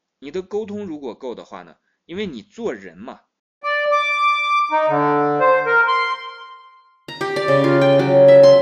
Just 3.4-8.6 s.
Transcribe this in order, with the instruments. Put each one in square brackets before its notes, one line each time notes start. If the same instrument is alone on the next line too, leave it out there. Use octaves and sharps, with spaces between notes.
[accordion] D5
D6
D#4
D3
C5
A#4
C6
[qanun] A#5
G4
D5
C#3
F4
G5
F#3
E5
C6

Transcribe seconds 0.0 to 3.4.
你的沟通如果够的话呢，因为你做人嘛。